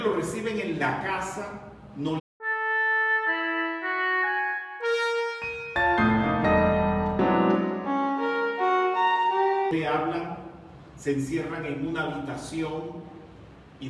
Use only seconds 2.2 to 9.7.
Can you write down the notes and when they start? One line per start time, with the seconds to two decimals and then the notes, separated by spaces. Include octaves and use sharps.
2.43 A4
3.27 E4
3.83 F#4
4.23 G#5
4.81 A#4
5.42 D#7
5.76 F4 C#5 A5 A6
5.98 F1 A2 A3 D#6 G6 C7
6.21 A3 A#3 D#4
6.43 E1 G2 G3 A4 D#5 A#6
7.19 F#3 G#3 B3 C4 D4 E4
7.85 C#4
8.20 A#4
8.59 F#4
8.96 A#5
9.31 G4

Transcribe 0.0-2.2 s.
lo reciben en la casa, no